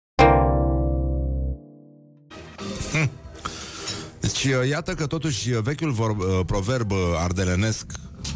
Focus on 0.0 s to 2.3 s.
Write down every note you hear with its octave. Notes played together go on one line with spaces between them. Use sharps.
C2 D3 E3 G3 A#3 C4